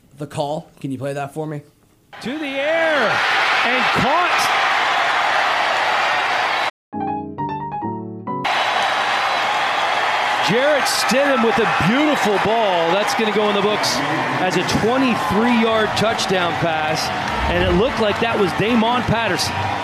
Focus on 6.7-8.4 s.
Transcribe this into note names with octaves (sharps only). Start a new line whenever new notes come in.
F#2 D#3 G#3 G#5
G5
G#5
D2 D3 G3 A#5
A5
A#5
G#5
A2 F#3 A3 A#5
C#3 F#3 B3 B5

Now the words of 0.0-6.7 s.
the call? Can you play that for me? to the air and caught.